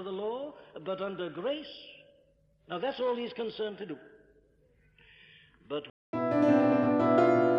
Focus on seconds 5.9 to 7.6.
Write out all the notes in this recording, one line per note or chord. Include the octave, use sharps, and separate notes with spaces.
B2 E4
B2 D4
D4
B2 C4
D4
B2
C4
B2 D4
B2 E4
B2 F4
B2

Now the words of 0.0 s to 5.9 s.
the law but under grace? Now that's all he's concerned to do. But